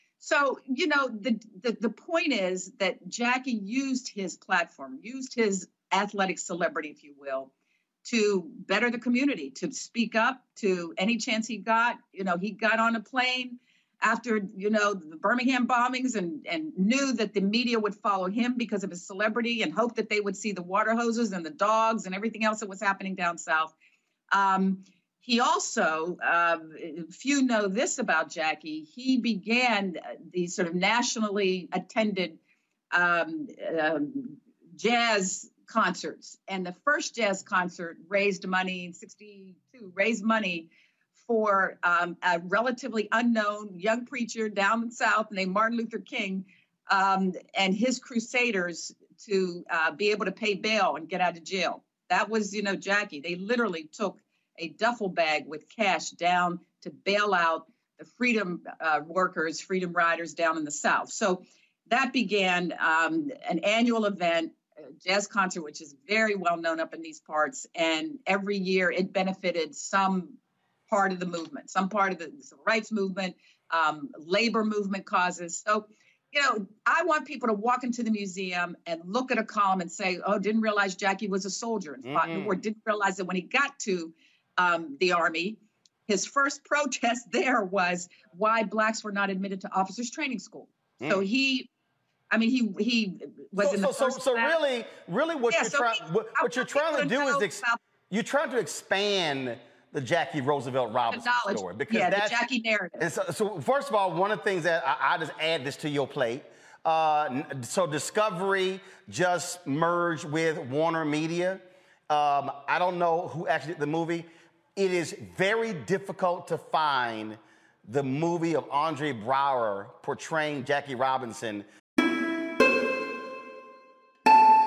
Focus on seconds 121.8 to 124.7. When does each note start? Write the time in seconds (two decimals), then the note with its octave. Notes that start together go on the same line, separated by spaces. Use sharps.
121.98 E4
122.60 C5
124.26 A5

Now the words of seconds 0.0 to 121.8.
So, you know, the, the, the point is that Jackie used his platform, used his athletic celebrity, if you will, to better the community, to speak up to any chance he got. You know, he got on a plane after, you know, the Birmingham bombings and, and knew that the media would follow him because of his celebrity and hoped that they would see the water hoses and the dogs and everything else that was happening down south. Um, he also, um, few know this about Jackie, he began these sort of nationally attended um, um, jazz concerts. And the first jazz concert raised money in 62, raised money for um, a relatively unknown young preacher down the south named Martin Luther King um, and his crusaders to uh, be able to pay bail and get out of jail. That was, you know, Jackie. They literally took a duffel bag with cash down to bail out the freedom uh, workers, freedom riders down in the South. So that began um, an annual event, a jazz concert, which is very well known up in these parts. And every year it benefited some part of the movement, some part of the civil rights movement, um, labor movement causes. So, you know, I want people to walk into the museum and look at a column and say, oh, didn't realize Jackie was a soldier and fought in the war, didn't realize that when he got to um, the Army. His first protest there was why blacks were not admitted to officers training school. Mm. So he, I mean, he he was so, in the so, first. So, so really, really, what yeah, you're so trying what, what you're trying to do is ex- you're trying to expand the Jackie Roosevelt Robinson story because yeah, that's, the Jackie narrative. So, so, first of all, one of the things that I, I just add this to your plate. Uh, so Discovery just merged with Warner Media. Um, I don't know who actually did the movie it is very difficult to find the movie of Andre Braugher portraying Jackie Robinson,